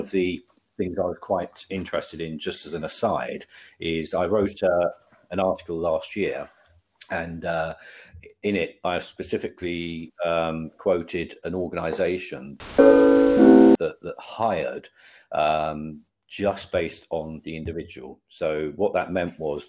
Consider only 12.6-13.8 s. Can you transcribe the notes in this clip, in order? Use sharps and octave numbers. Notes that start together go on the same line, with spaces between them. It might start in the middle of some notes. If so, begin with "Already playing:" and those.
C#4 E4 A4 B4 C#5
A3 C4 E4 G4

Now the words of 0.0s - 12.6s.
of the things I was quite interested in, just as an aside, is I wrote uh, an article last year. And uh, in it, I specifically um, quoted an organisation